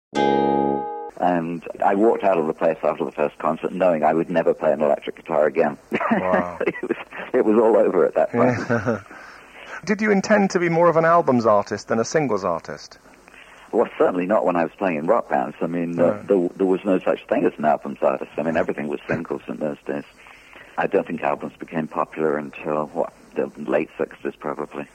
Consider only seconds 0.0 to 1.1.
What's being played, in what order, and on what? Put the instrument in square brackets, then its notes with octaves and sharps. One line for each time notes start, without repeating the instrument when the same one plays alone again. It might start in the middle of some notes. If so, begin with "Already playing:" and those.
[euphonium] C#2 [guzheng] A#3 D#4 G#4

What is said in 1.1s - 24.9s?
And I walked out of the place after the first concert knowing I would never play an electric guitar again. Wow. it, was, it was all over at that point. Did you intend to be more of an albums artist than a singles artist? Well, certainly not when I was playing in rock bands. I mean, uh, there, there was no such thing as an albums artist. I mean, everything was singles in those days. I don't think albums became popular until, what, the late 60s, probably.